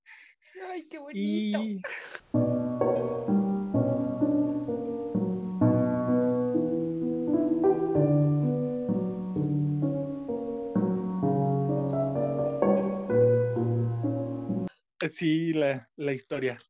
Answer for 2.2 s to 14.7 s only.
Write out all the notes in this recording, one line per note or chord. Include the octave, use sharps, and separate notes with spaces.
B2 D5
A#3 C#5
G3
B2 C#4
C#4 D4
A#3
F#3
B2
B3
E3
B3
D4
E4
E3
G4
D3 D5
B3
F#3
D3
C#4
A#3
F#3
C#3
C#4 D5
E5
A#3 D5
D5
G3 C#5
A#2 B4
A#2
C#4
F#3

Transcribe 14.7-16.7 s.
sí, la, la historia.